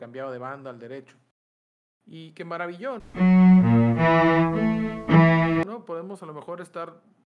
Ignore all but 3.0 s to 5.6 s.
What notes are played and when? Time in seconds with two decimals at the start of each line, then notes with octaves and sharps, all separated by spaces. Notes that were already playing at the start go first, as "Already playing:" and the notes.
3.14 F#3
3.62 A#2
3.97 E3
4.53 A3
5.08 E3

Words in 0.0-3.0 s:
cambiaba de banda al derecho. Y que maravilló,